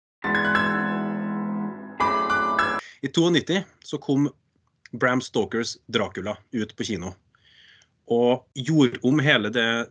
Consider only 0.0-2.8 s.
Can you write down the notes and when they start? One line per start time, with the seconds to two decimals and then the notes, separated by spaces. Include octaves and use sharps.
0.24 E3 G#3 B3 D4 F#4 A6
0.35 G#6
0.45 F#6
0.55 E6 G#6
2.00 A2 F#3 A3 C#4 G#4 B5 D6
2.30 D6 F#6
2.59 E6 G#6